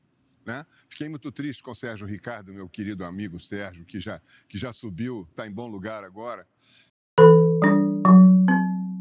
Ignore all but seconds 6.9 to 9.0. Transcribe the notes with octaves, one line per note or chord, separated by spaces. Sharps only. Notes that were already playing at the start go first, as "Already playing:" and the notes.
E3 A4
G3 D4
F#3
C4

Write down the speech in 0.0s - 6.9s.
Né? Fiquei muito triste com o Sérgio Ricardo, meu querido amigo Sérgio, que já, que já subiu, está em bom lugar agora.